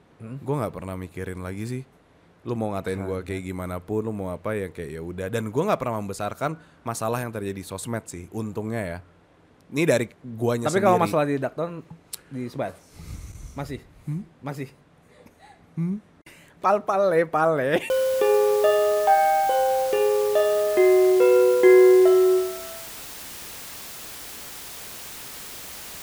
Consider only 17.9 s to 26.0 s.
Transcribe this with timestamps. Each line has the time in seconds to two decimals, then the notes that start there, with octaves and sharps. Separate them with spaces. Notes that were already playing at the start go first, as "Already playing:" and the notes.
Already playing: C5
18.21 G#4
18.64 D#5
19.07 G5
19.49 C5
19.93 G#4
20.35 D#5
20.77 F#4
21.20 B4
21.63 F#4
22.05 E5